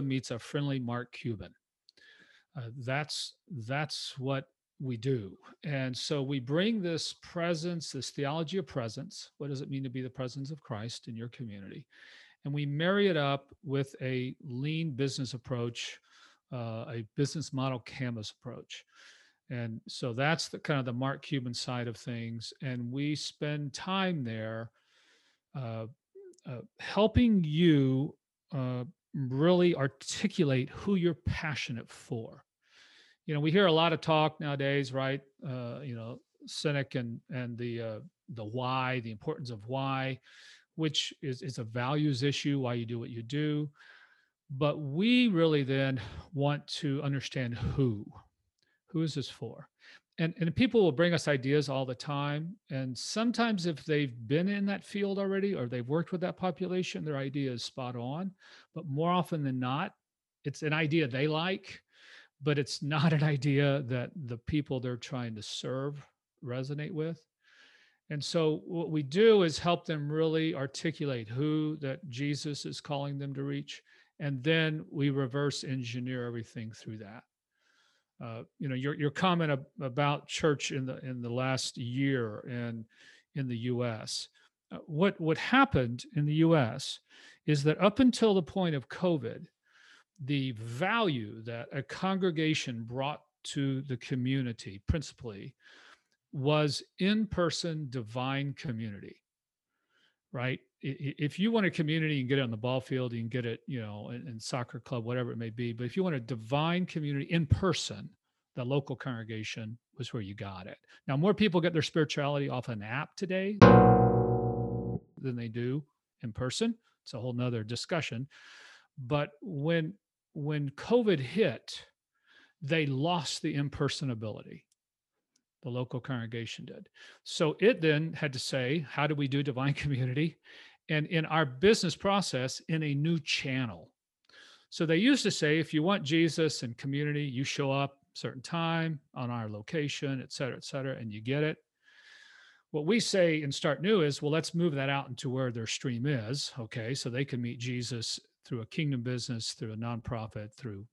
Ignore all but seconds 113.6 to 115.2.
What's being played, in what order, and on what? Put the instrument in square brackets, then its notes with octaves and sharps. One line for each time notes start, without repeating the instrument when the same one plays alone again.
[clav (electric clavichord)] B1 A#2 F#3 B3 F#4 C5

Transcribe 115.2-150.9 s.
than they do in person. It's a whole nother discussion. But when when COVID hit, they lost the in-person ability the local congregation did. So it then had to say, how do we do divine community? And in our business process, in a new channel. So they used to say, if you want Jesus and community, you show up certain time on our location, et cetera, et cetera, and you get it. What we say in Start New is, well, let's move that out into where their stream is. Okay. So they can meet Jesus through a kingdom business, through a nonprofit, through